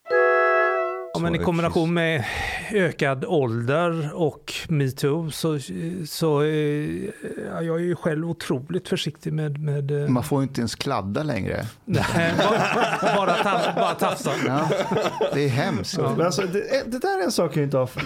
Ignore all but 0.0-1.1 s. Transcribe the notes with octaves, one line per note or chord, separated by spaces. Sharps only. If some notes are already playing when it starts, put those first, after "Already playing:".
F#4 G#4 B4 E5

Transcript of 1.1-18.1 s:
Ja, men i kombination she's- med ökad ålder och metoo så, så eh, ja, jag är ju själv otroligt försiktig med... med eh, Man får ju inte ens kladda längre. Nej, bara, bara, bara tafsa. Ja, det är hemskt. Ja. Men alltså, det, det där är en sak jag, inte har,